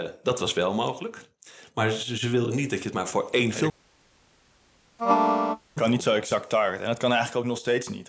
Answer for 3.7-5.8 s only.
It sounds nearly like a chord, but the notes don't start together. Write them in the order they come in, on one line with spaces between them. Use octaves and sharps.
A#3 G3 D4 A3